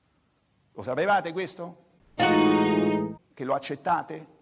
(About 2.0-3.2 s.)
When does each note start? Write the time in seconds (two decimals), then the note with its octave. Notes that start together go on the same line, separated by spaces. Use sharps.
2.20 A2 E3 G#3 D#4 F4 F#4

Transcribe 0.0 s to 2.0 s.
Lo sapevate questo?